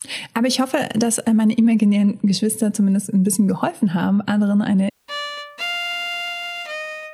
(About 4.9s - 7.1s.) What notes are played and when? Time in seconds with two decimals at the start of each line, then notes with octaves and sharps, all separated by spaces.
5.09 D5
5.59 F5
6.67 D#5